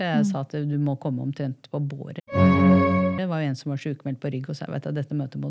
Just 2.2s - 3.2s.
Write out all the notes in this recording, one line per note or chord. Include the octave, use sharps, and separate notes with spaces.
F#2 C#3 F#3 C#5
C#5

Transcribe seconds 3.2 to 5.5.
Det var jo en som var sykemeldt på rygg og sa at dette møtet må